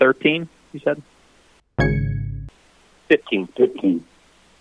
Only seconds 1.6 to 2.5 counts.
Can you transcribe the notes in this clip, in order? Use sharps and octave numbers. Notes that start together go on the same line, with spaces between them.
G#1 C#3 G#6 C#7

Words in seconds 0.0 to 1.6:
Thirteen? You said.